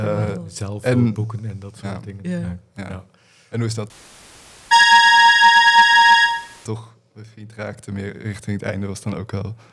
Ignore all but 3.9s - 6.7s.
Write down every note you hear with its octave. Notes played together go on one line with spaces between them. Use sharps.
A#5 G#6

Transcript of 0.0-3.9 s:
Ja. wel. Zelf En- boeken en dat soort Ja. dingen. Ja. Ja. Ja. Ja. En hoe is dat